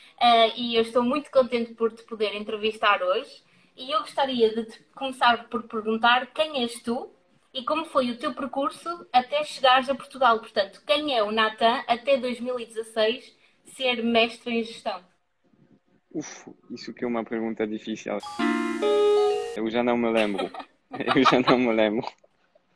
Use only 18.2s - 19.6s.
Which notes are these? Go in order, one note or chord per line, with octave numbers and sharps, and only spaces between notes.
G#5 D6
A#3 D4 E4 F4
G#4 D5
F#5
A#4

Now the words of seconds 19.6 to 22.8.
Eu já não me lembro. Eu já não me lembro.